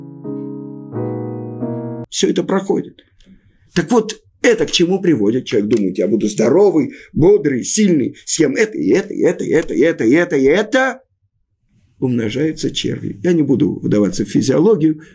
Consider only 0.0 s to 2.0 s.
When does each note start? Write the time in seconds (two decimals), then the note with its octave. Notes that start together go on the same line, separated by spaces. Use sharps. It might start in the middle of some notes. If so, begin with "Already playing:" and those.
Already playing: C#3 E3
0.24 C#3 G#3 D#4
0.92 A#2 G#3 D#4 F#4 B4
1.61 B2 A#3 E4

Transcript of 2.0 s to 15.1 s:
Все это проходит. Так вот, это к чему приводит? Человек думает, я буду здоровый, бодрый, сильный, съем это, и это, и это, и это, и это, и это, и это умножаются черви. Я не буду вдаваться в физиологию,